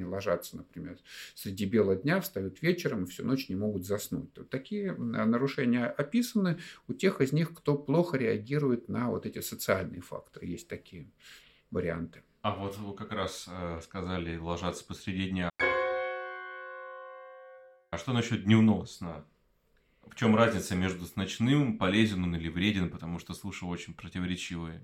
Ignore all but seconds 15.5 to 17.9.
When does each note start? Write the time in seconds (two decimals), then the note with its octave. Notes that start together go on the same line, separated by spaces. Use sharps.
15.60 F#4 C5 G#6 C#7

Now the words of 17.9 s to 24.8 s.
А что насчет дневного сна? В чем разница между с ночным, полезен он или вреден, потому что слушаю очень противоречивые.